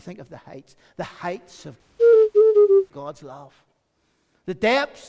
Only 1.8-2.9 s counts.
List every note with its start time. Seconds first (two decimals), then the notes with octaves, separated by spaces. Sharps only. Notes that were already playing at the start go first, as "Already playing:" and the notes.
2.00 A#4
2.13 A4
2.35 G#4
2.40 A4
2.55 G#4
2.68 G4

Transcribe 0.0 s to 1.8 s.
think of the heights, the heights of